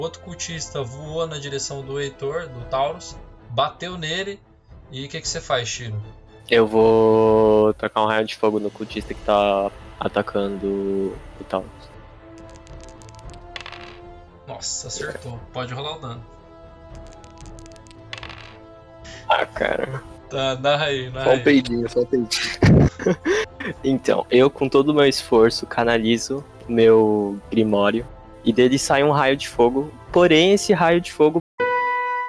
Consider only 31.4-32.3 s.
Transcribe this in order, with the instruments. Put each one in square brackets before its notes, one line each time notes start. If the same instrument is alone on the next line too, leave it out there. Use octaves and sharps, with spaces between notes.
[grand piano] B4 [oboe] B5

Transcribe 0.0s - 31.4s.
outro cultista voou na direção do Heitor, do Taurus, bateu nele. E o que, que você faz, Shiro? Eu vou tacar um raio de fogo no cultista que tá atacando o tal. Nossa, acertou. Pode rolar o dano. Ah, cara. Tá, narra aí, narra Só um peidinho, só um peidinho. Então, eu com todo o meu esforço canalizo meu grimório e dele sai um raio de fogo. Porém, esse raio de fogo